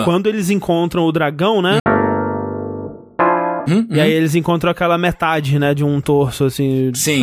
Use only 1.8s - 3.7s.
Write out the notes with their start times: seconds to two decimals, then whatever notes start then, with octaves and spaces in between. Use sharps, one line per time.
1.86 G1 A3 A#3 A#4
3.19 F3 D4 E4 F4 G#5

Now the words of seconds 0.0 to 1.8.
Quando eles encontram o dragão, né?